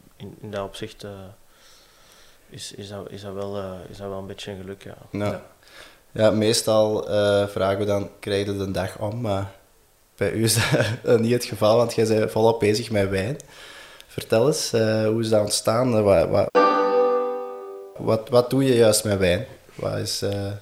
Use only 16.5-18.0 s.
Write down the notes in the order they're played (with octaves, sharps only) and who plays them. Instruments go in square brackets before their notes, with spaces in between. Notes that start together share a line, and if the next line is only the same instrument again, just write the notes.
[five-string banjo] B3 D4 G4 B4